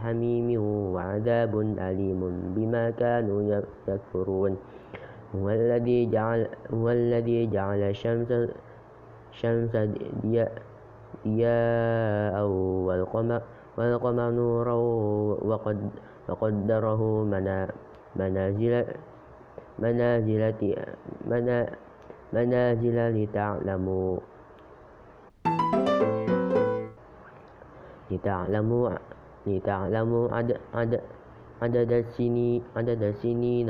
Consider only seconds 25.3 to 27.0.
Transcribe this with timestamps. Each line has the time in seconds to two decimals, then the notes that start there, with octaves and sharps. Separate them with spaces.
25.45 E3 A5
25.59 B5
25.72 G3 C4 E5
25.86 D5
26.00 A2 C5
26.27 F#3 C4 B4
26.50 C5
26.55 A2 B4